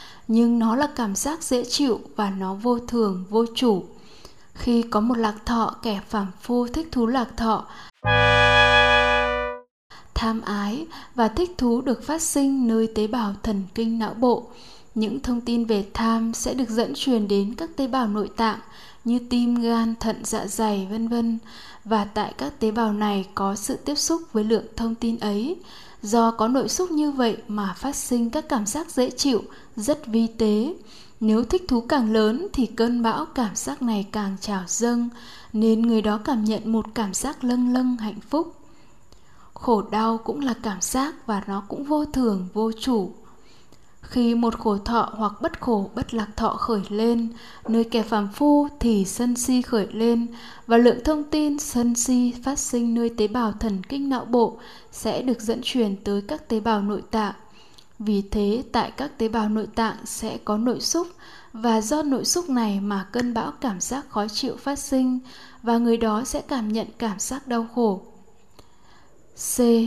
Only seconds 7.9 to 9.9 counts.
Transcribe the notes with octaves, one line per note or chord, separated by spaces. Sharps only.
A1 B3 B4 D5 G#5